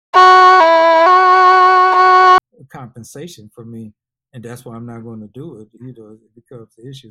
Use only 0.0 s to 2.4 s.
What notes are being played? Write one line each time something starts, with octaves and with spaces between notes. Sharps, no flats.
F#4
E4
F#4
F#4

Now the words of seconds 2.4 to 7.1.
compensation for me. And that's why I'm not going to do it either. It becomes the issue.